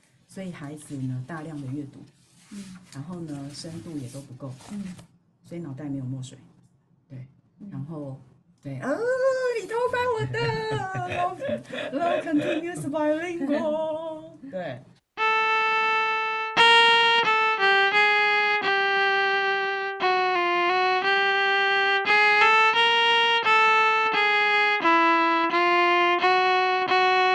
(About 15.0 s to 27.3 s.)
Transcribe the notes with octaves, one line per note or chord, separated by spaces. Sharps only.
A4
A#4
A4
G4
G#4
G4
F#4
F4
F#4
G4
G#4
A4
A#4
A4
G#4
E4
F4
F#4
F#4